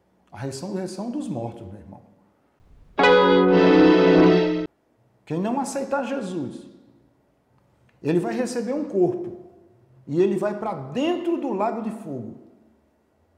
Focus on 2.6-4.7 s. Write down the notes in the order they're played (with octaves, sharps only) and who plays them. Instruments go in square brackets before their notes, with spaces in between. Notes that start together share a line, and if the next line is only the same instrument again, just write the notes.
[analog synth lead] F#3 [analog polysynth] C#4 B4 [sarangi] G#4
[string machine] F3 D#4 E5 [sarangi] A4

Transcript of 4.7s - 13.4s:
Quem não aceitar Jesus, ele vai receber um corpo e ele vai para dentro do lago de fogo,